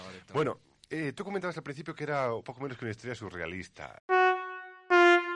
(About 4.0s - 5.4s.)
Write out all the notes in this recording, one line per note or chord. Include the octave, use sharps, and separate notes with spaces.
F#4
F4